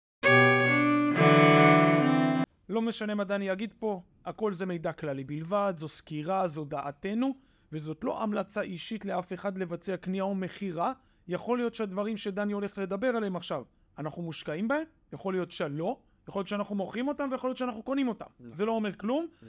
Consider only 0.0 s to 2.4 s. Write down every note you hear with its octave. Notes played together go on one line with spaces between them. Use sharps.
B2 G4 C#5
D4
D3 E3 F#3
E3 C4